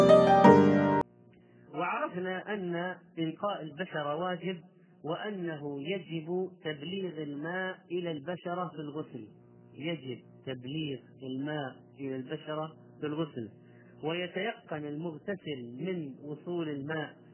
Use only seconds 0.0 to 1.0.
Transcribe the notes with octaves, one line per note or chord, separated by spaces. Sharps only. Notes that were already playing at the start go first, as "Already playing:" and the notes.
Already playing: F2 C3 G3 A#3 D5
D#5
G5
G2 D3 G#3 A#4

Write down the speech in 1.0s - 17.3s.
وعرفنا أن انقاء البشر واجب وأنه يجب تبليغ الماء إلى البشرة في الغسل. يجب تبليغ الماء إلى البشرة بالغسل ويتيقن المغتسل من وصول الماء